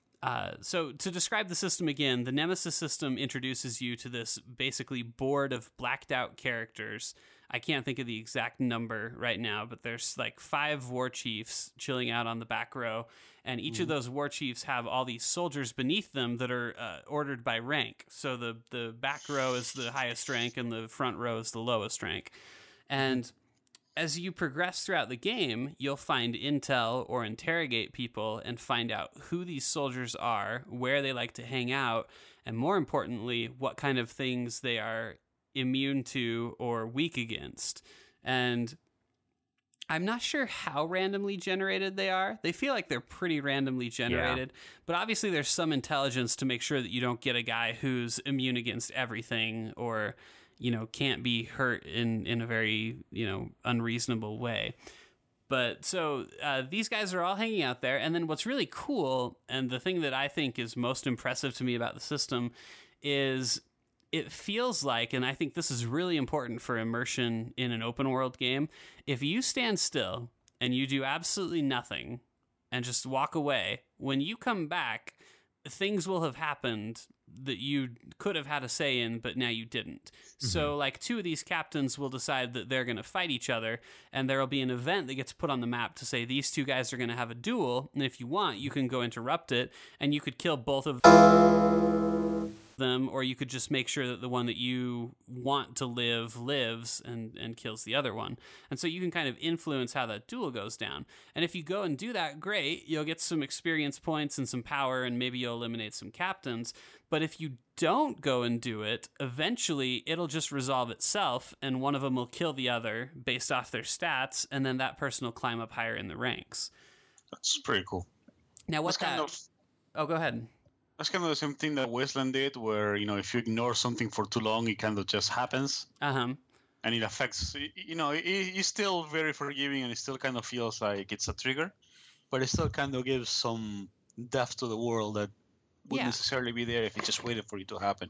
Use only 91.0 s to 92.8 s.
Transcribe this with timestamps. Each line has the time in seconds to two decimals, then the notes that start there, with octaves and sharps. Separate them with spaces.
91.04 C#2 E3 E4 F4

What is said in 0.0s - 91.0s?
uh, so to describe the system again, the Nemesis system introduces you to this basically board of blacked out characters. I can't think of the exact number right now, but there's like five war chiefs chilling out on the back row, and each of those war chiefs have all these soldiers beneath them that are uh, ordered by rank. So the the back row is the highest rank, and the front row is the lowest rank, and as you progress throughout the game, you'll find intel or interrogate people and find out who these soldiers are, where they like to hang out, and more importantly, what kind of things they are immune to or weak against. And I'm not sure how randomly generated they are. They feel like they're pretty randomly generated, but obviously there's some intelligence to make sure that you don't get a guy who's immune against everything or, you know, can't be hurt in in a very, you know, unreasonable way. But so uh, these guys are all hanging out there, and then what's really cool, and the thing that I think is most impressive to me about the system, is it feels like, and I think this is really important for immersion in an open world game. If you stand still and you do absolutely nothing and just walk away, when you come back, things will have happened that you could have had a say in, but now you didn't. So, mm-hmm. like, two of these captains will decide that they're going to fight each other, and there will be an event that gets put on the map to say these two guys are going to have a duel. And if you want, you can go interrupt it, and you could kill both of